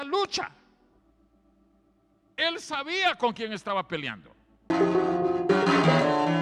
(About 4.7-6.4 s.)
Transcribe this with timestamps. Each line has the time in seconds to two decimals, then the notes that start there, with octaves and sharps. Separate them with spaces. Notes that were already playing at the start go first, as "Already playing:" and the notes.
Already playing: F2 F3 E4 F4
4.81 G4
4.95 F#4
5.08 F4
5.22 F#4
5.49 F#2 F#3 G4
5.62 F2 F3 G4
5.75 G#4
5.83 D#2 D#3 C#5
6.01 D3 D5
6.26 E3